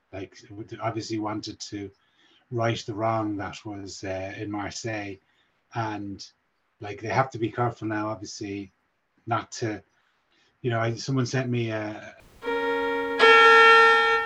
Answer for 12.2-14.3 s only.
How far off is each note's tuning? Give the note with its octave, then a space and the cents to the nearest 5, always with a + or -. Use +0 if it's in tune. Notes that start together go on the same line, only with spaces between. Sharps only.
C#4 +0 A#4 +0
A#4 -40 G#5 +0